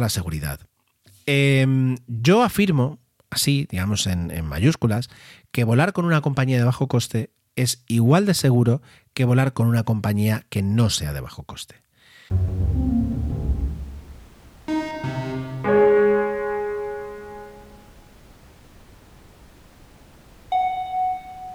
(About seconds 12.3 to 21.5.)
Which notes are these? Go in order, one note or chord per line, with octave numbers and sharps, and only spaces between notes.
F#2
F#2
C#2
C4
A#3
A2
D2
A1
C#2
D#4
C3
G#3 C#5
F#5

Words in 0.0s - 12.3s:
la seguridad. Eh, yo afirmo, así, digamos en, mayúsculas, que volar con una compañía de bajo coste es igual de seguro que volar con una compañía que no sea de bajo coste.